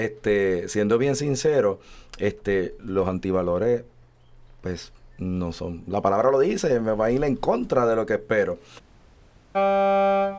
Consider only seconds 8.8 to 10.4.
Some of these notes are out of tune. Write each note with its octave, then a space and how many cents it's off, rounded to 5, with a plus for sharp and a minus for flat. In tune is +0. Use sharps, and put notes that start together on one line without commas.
G3 +5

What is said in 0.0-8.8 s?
Este, siendo bien sincero, este, los antivalores, pues no son. La palabra lo dice, me va a ir en contra de lo que espero.